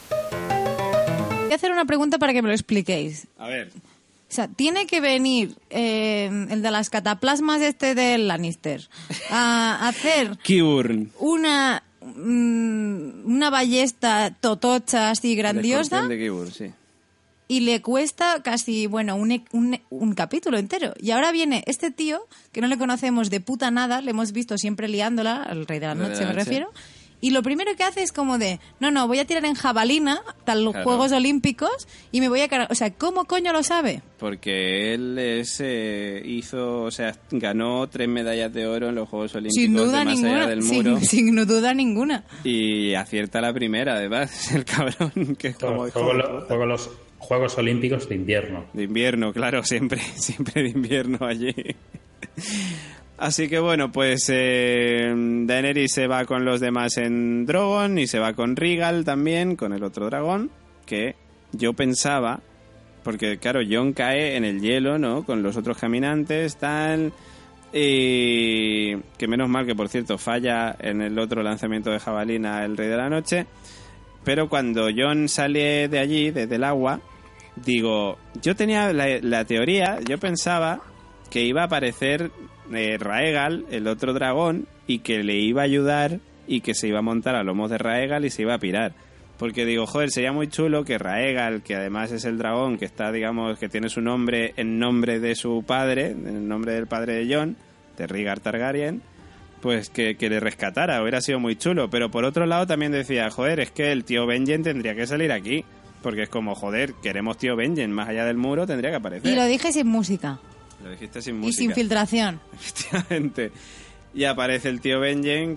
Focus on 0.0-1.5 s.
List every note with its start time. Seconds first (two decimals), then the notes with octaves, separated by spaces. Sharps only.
0.11 D#5
0.32 F2
0.50 G4
0.66 C#5
0.79 G3
0.93 D#5
1.07 E3
1.18 G#2
1.30 A4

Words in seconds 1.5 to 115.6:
a hacer una pregunta para que me lo expliquéis. A ver, O sea, tiene que venir eh, el de las cataplasmas este del Lannister a hacer Kiburn. una mm, una ballesta totocha así grandiosa escorpión de Kiburn, sí. y le cuesta casi, bueno, un, e- un, un capítulo entero. Y ahora viene este tío, que no le conocemos de puta nada, le hemos visto siempre liándola, al rey de la Rey de noche la me noche. refiero, y lo primero que hace es como de, no, no, voy a tirar en jabalina, tal los Claro. Juegos Olímpicos, y me voy a cargar... O sea, ¿cómo coño lo sabe? Porque él es, eh, hizo, o sea, ganó tres medallas de oro en los Juegos Olímpicos Sin duda de más allá ninguna. del muro. Sin, sin duda ninguna. Y acierta la primera, además, el cabrón, que lo- juego los Juegos Olímpicos de invierno. De invierno, claro, siempre, siempre de invierno allí. Así que bueno, pues eh, Daenerys se va con los demás en Drogon y se va con Regal también, con el otro dragón, que yo pensaba, porque claro, Jon cae en el hielo, ¿no? Con los otros caminantes, tal... Y que menos mal que por cierto falla en el otro lanzamiento de jabalina el Rey de la Noche. Pero cuando Jon sale de allí, desde el agua, digo, yo tenía la teoría, yo pensaba que iba a aparecer eh, Raegal, el otro dragón, y que le iba a ayudar y que se iba a montar a lomos de Raegal y se iba a pirar. Porque digo, joder, sería muy chulo que Raegal, que además es el dragón que está, digamos, que tiene su nombre en nombre de su padre, en nombre del padre de Jon, de Rhaegar Targaryen, pues que, que le rescatara, hubiera sido muy chulo. Pero por otro lado también decía, joder, es que el tío Benjen tendría que salir aquí. Porque es como, joder, queremos tío Benjen, más allá del muro tendría que aparecer. Y lo dije sin música. Lo dijiste sin Y sin filtración. Efectivamente. Y aparece el tío Benjen,